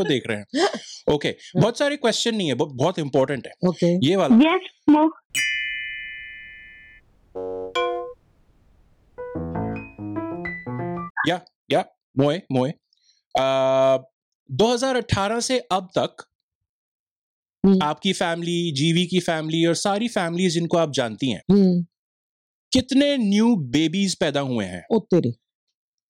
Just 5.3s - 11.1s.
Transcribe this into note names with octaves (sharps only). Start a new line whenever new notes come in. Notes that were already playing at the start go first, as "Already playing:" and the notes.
A6 B6 C7 D7 D#7 F#7
F#2
F4 B4 C6 D7
B4
E2
A1
D#7
G#2
E4
F3
B6
B2
F3
D6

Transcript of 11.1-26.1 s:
या या मोए मोए अ, 2018 से अब तक हम्म। आपकी फैमिली जीवी की फैमिली और सारी फैमिली जिनको आप जानती हैं हम्म। कितने न्यू बेबीज पैदा हुए हैं? ओ तेरी